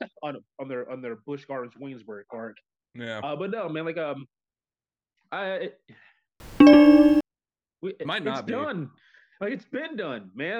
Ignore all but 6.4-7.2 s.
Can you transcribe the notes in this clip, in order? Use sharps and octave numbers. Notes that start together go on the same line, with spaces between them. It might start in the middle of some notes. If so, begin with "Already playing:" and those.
D4
D5
D#4